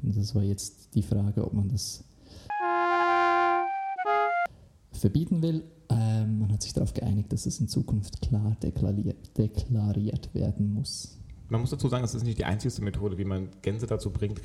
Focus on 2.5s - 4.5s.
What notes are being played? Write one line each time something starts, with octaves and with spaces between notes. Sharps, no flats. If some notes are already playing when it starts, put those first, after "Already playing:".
Already playing: G#5
F4
G5
G#5
G5
F#5
G#4 F5